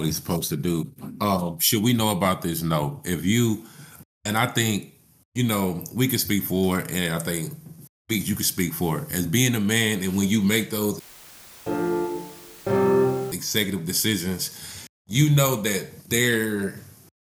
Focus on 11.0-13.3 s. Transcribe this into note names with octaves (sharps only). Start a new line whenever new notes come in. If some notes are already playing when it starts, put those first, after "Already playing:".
D2 D3 F3
F2 C3 G3